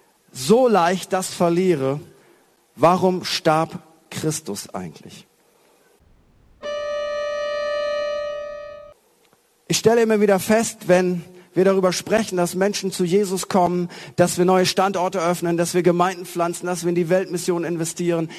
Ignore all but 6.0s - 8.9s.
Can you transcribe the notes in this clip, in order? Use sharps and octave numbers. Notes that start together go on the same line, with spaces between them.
D5 D#5